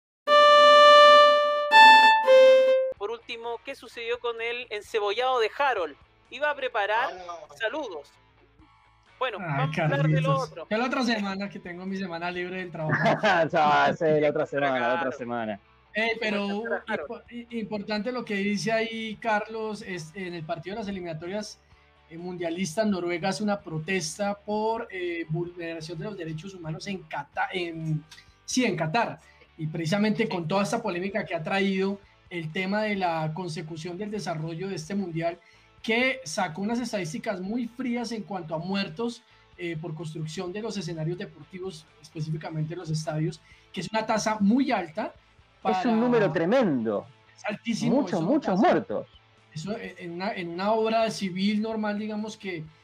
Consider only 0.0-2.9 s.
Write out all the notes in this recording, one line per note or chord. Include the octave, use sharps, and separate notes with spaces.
D5
A5
C5